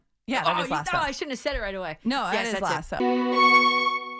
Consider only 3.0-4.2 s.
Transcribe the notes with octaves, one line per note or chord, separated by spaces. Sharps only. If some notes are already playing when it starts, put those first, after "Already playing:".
Already playing: B3 F#4
C#6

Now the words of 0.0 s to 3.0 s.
yeah that oh, is you- lasso I shouldn't have said it right away. No, that yes, is that's Lasso.